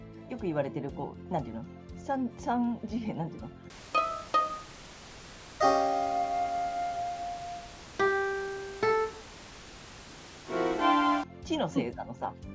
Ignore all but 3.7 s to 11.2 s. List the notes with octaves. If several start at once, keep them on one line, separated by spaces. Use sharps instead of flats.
D#5 E5
D#5
C#4 G4 D#5 F5
G4
A4
F3 C4 E4 F#4 A#4
D4 E4 F5 G5 A5 C6